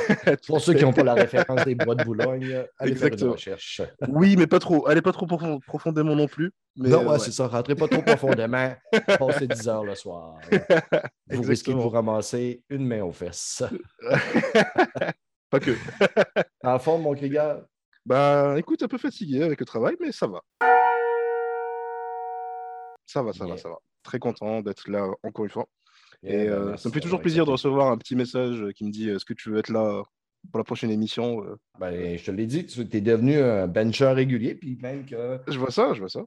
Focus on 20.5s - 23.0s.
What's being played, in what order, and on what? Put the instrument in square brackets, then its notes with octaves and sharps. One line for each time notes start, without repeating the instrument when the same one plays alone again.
[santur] A#4 F5 F#5 A5